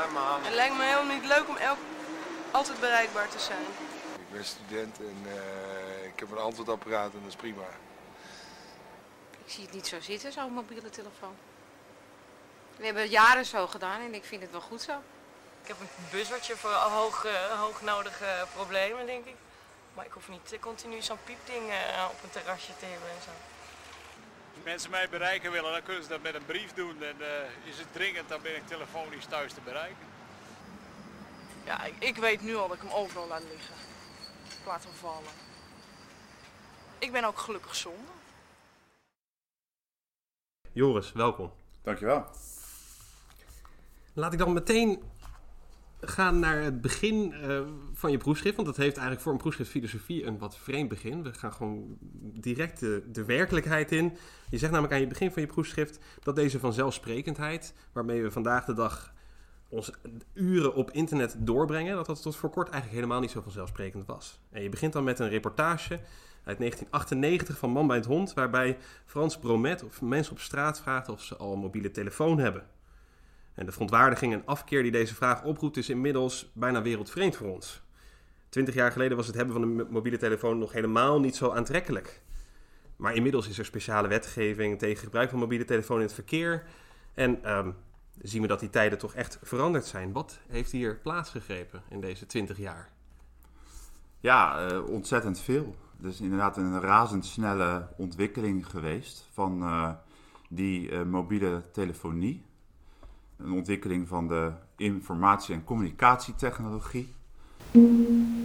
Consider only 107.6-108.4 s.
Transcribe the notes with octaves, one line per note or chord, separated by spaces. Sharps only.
A#3